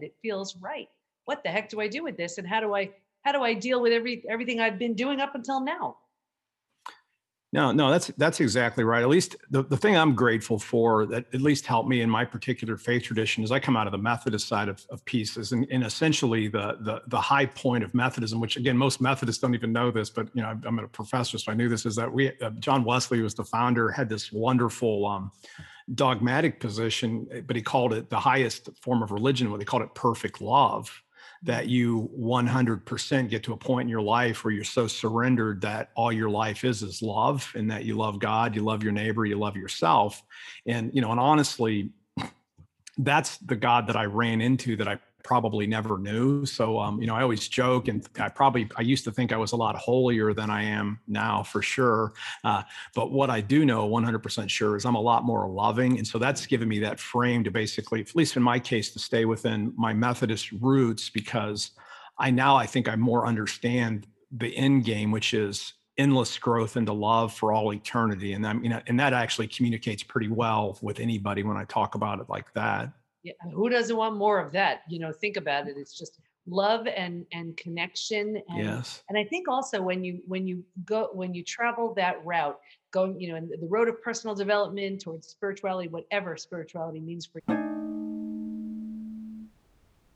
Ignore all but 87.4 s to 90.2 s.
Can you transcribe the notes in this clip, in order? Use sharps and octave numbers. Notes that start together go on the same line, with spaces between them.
A3 D4 D#4 G#5